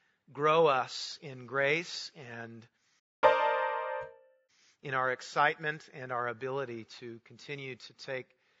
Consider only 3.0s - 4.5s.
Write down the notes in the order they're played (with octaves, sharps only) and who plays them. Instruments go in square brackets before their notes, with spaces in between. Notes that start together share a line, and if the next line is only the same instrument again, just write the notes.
[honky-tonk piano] A#4 C5 D5 D#5 A5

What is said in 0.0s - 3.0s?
grow us in grace and